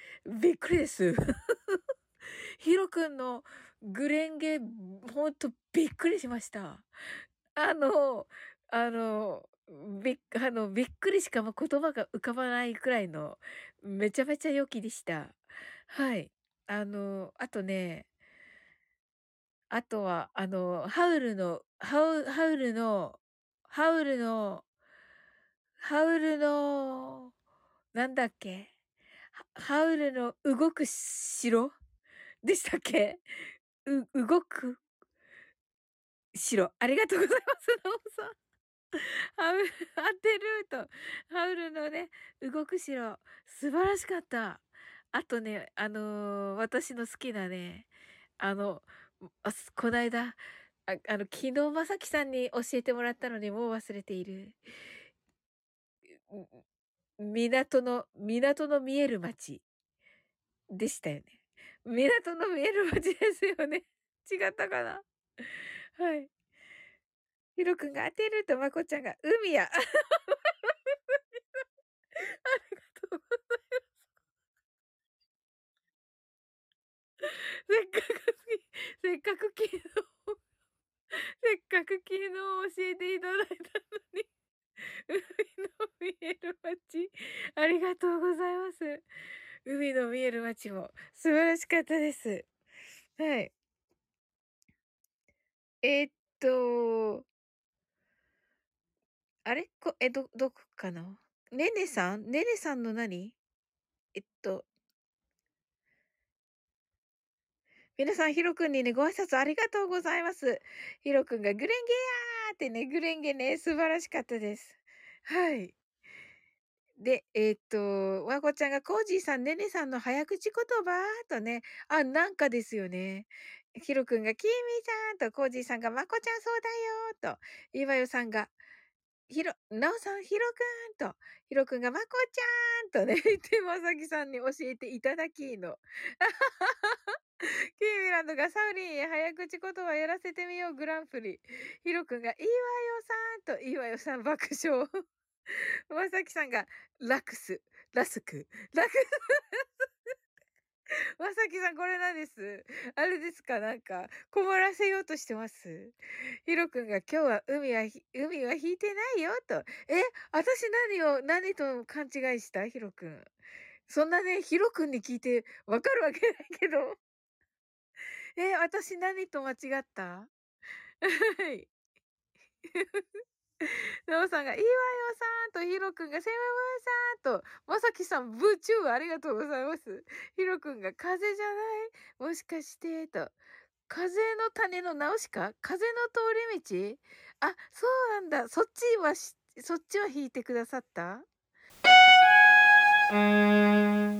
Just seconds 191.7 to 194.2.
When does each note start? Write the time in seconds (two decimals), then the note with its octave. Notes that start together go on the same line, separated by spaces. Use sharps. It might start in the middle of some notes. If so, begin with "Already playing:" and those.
191.85 F#5
192.24 G#5
193.13 G#3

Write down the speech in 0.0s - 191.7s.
びっくりです。ヒロくんのグレンゲ、ほんとびっくりしました。あの、あの、びっ、あの、びっくりしかも言葉が浮かばないくらいの、めちゃめちゃ良きでした。はい。あの、あとね、あとは、あの、ハウルの、ハウ、ハウルの、ハウルの、ハウルの、なんだっけ？ハウルの動く城？でしたっけ？う、動く？城。ありがとうございます、ノーさん。ハウル、当てると、ハウルのね、動く城。素晴らしかった。あとね、あのー、私の好きなね、あの、あこないだ、ああの、昨日まさきさんに教えてもらったのにもう忘れている。港の、港の見える街でしたよね。港の見える街ですよね。違ったかな？はい。ひろくんが当てるとまこちゃんが海や。ありがとうございます。せっかく、せっかく昨日、せっかく昨日教えていただいたのに、海の見える街、ありがとうございます。海の見える街も。素晴らしかったです。はい。えー、っと、あれ？こ、え、ど、どこかな？ねねさん？ねねさんの何えっと、皆さん、ヒロくんにね、ご挨拶ありがとうございます。ヒロくんがグレンゲやーってね、グレンゲね、素晴らしかったです。はい。で、えー、っと、わこちゃんがコージーさん、ねねさんの早口言葉とね、あ、なんかですよね。ヒロくんがキーミーさんと、コージーさんがまこちゃんそうだよと、いわよさんが、ひろ、なおさん、ひろくんと、ひろくんがまこちゃんとね、言ってまさきさんに教えていただきの。キーミランドがサウリンへ早口言葉やらせてみようグランプリ。ひろくんがいいわよさんと、いいわよさん爆笑。まさきさんがラクス、ラスク、ラクス。まさきさん、これなんです。あれですか？なんか、困らせようとしてます？ひろくんが今日は海は、海は引いてないよ、と。え私何を、何と勘違いした？ひろくん。そんなね、ひろくんに聞いてわかるわけないけど。え私何と間違った？はい。なおさんが、いいわよさんと、ひろくんが、せままさんと、まさきさん、ブチューありがとうございます。ひろくんが、風邪じゃない？もしかして、と。風の種の直しか？風の通り道？あ、そうなんだ。そっちはそっちは弾いてくださった？